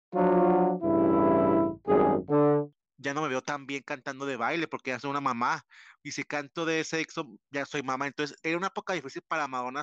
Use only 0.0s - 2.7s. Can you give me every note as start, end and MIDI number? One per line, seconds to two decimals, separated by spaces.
0.15 0.74 53
0.15 0.74 54
0.15 0.74 62
0.15 0.74 65
0.15 0.74 66
0.83 1.70 33
0.83 1.70 43
0.83 1.70 49
0.83 1.70 64
1.88 2.15 32
1.88 2.15 42
1.88 2.15 55
1.88 2.15 68
2.30 2.58 50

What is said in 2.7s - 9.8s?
ya no me veo tan bien cantando de baile porque ya soy una mamá, y si canto de sexo, ya soy mamá, entonces era una época difícil para Madonna